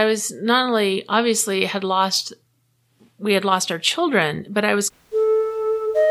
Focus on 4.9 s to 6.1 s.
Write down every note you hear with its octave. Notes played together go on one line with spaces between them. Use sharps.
A4
D#5